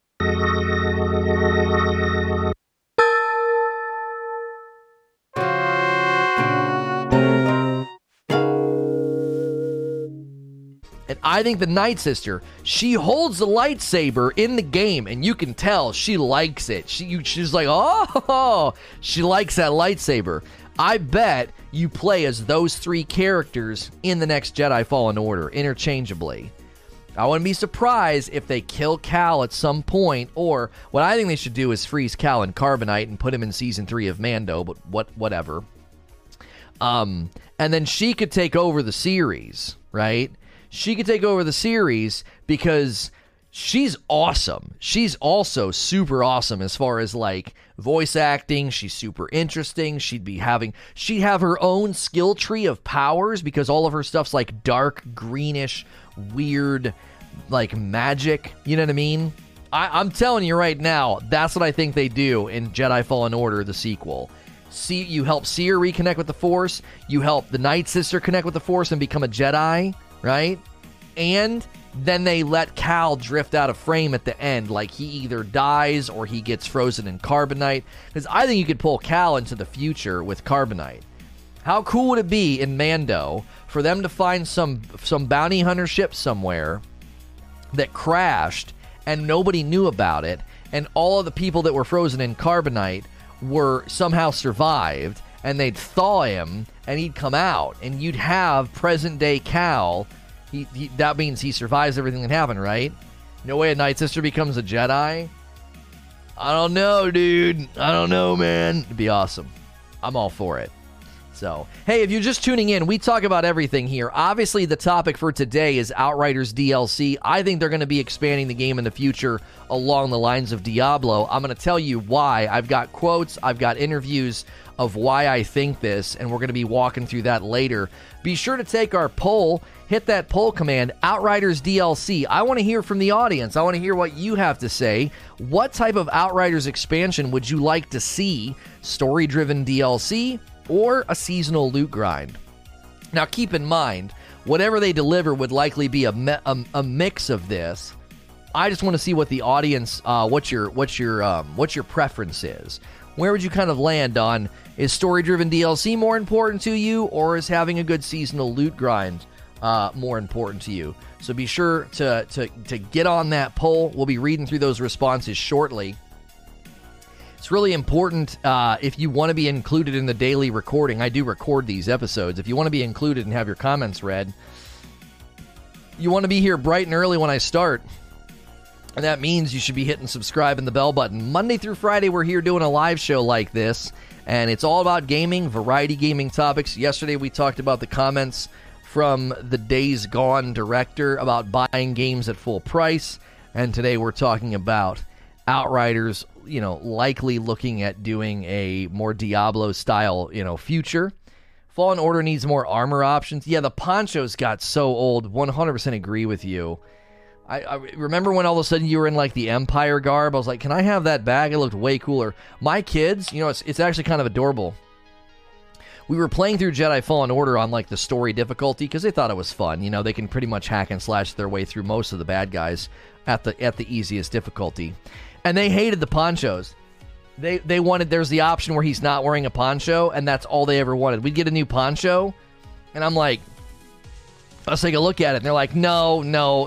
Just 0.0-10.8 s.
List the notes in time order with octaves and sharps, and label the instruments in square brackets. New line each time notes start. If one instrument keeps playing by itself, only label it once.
[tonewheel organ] F2 G#3 F#4 A4 D#5 A#6
[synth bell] A#4 A5 E6 A6
[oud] C#3 F3 [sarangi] F#4 [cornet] C5
[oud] A#2 C#3 D4
[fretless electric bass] C3 [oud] A3 C#4 [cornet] A#4 [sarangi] A#5
[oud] C4 D#5
[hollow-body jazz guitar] C#3 G#4 F5 [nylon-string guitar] D#4 F#4 B4 [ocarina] A#4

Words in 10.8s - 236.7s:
And I think the Night Sister, she holds the lightsaber in the game, and you can tell she likes it. She, she's like, oh, she likes that lightsaber. I bet you play as those three characters in the next Jedi Fallen Order interchangeably. I wouldn't be surprised if they kill Cal at some point, or what I think they should do is freeze Cal in Carbonite and put him in season three of Mando. But what, whatever. Um, and then she could take over the series, right? She could take over the series because she's awesome. She's also super awesome as far as like voice acting. She's super interesting. She'd be having she'd have her own skill tree of powers because all of her stuff's like dark greenish, weird, like magic. You know what I mean? I, am telling you right now, that's what I think they do in Jedi Fallen Order, the sequel. See, you help Cere reconnect with the Force. You help the Night Sister connect with the Force and become a Jedi, right? And then they let Cal drift out of frame at the end, like he either dies or he gets frozen in carbonite. Because I think you could pull Cal into the future with carbonite. How cool would it be in Mando for them to find some some bounty hunter ship somewhere that crashed and nobody knew about it, and all of the people that were frozen in carbonite were somehow survived, and they'd thaw him and he'd come out, and you'd have present day Cal he, he, that means he survives everything that happened, right? No way a Night Sister becomes a Jedi. I don't know, dude. I don't know, man. It'd be awesome. I'm all for it. So, hey, if you're just tuning in, we talk about everything here. Obviously, the topic for today is Outriders DLC. I think they're going to be expanding the game in the future along the lines of Diablo. I'm going to tell you why. I've got quotes, I've got interviews of why I think this, and we're going to be walking through that later. Be sure to take our poll hit that poll command, Outriders DLC. I want to hear from the audience. I want to hear what you have to say. What type of Outriders expansion would you like to see? Story driven DLC or a seasonal loot grind? Now, keep in mind, whatever they deliver would likely be a, me- a, a mix of this. I just want to see what the audience, uh, what your what your um, what your preference is. Where would you kind of land on is story driven DLC more important to you, or is having a good seasonal loot grind uh, more important to you. So be sure to, to, to get on that poll. We'll be reading through those responses shortly. It's really important uh, if you want to be included in the daily recording. I do record these episodes. If you want to be included and have your comments read, you want to be here bright and early when I start. And that means you should be hitting subscribe and the bell button. Monday through Friday, we're here doing a live show like this, and it's all about gaming, variety gaming topics. Yesterday, we talked about the comments from the Days Gone director about buying games at full price. And today we're talking about Outriders, you know, likely looking at doing a more Diablo style, you know, future. Fallen Order needs more armor options. Yeah, the ponchos got so old. 100% agree with you. I, I, remember when all of a sudden you were in like the Empire garb. I was like, can I have that bag? It looked way cooler. My kids, you know, it's, it's actually kind of adorable we were playing through Jedi Fallen Order on like the story difficulty because they thought it was fun. You know, they can pretty much hack and slash their way through most of the bad guys at the at the easiest difficulty, and they hated the ponchos. They they wanted there's the option where he's not wearing a poncho, and that's all they ever wanted. We'd get a new poncho, and I'm like, let's take a look at it. And they're like, no, no.